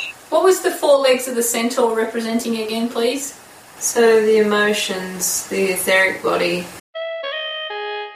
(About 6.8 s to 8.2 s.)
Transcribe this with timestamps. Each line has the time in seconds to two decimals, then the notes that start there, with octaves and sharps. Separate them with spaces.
6.95 E5
7.23 C#5
7.32 D#5
7.70 G#4